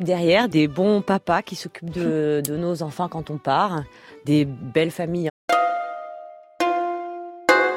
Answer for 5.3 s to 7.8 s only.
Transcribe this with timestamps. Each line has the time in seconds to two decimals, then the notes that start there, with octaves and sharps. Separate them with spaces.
5.49 D#5 F5
6.60 F4
7.49 F#4 G#4 C5